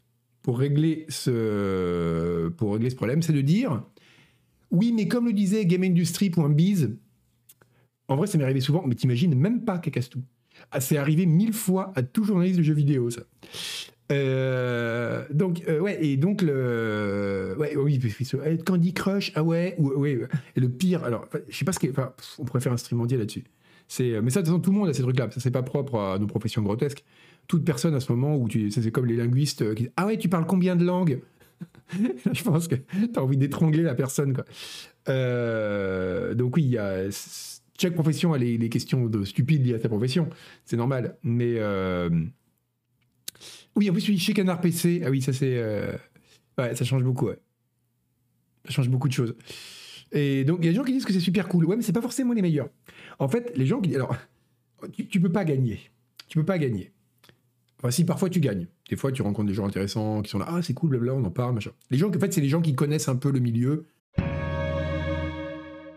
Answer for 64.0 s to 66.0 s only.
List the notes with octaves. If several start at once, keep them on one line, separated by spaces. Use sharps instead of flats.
E2 D3 F#3 D#4 C#5